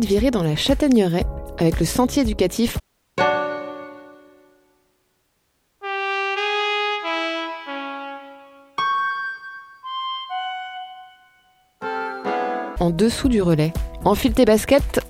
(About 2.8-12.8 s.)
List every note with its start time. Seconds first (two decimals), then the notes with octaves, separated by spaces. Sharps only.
3.18 D4 F#4 C#5
5.83 G4
6.37 G#4
7.04 E4
7.68 C#4
8.78 C#6 G6
9.83 C6
10.29 F#5
11.82 C4 G4 A4 F6
12.25 G#3 B3 D4 E4 C#5 F5